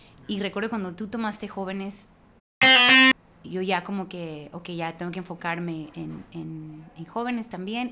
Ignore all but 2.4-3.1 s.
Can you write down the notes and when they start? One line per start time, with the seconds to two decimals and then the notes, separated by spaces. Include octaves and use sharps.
2.63 C4
2.76 B3
2.88 C4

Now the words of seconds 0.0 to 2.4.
Y recuerdo cuando tú tomaste jóvenes,